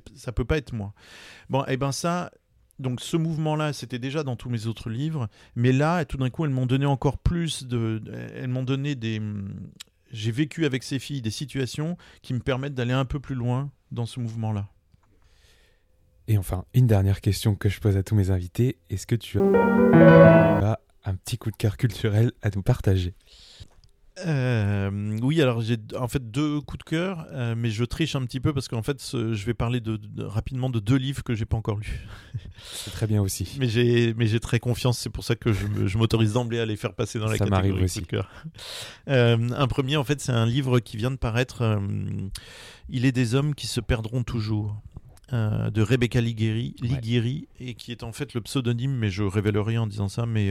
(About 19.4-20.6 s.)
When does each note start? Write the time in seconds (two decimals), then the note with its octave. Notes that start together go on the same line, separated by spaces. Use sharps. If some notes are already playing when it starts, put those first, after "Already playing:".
Already playing: G3
19.54 A#4
19.62 A#3
19.77 B4
19.93 E3
20.01 C#5
20.08 B4
20.15 C#5
20.24 G#2 E5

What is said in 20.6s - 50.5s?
as un petit coup de cœur culturel à nous partager? Euh, oui, alors j'ai en fait deux coups de cœur, euh, mais je triche un petit peu parce qu'en fait ce, je vais parler de, de, rapidement de deux livres que j'ai pas encore lus. C'est très bien aussi. Mais j'ai mais j'ai très confiance, c'est pour ça que je, m'autorise d'emblée à les faire passer dans la ça catégorie aussi. coup de cœur. Euh, un premier en fait c'est un livre qui vient de paraître. Il est des hommes qui se perdront toujours. Euh, de Rebecca Liguiri, Liguiri ouais. et qui est en fait le pseudonyme, mais je révèle rien en disant ça, mais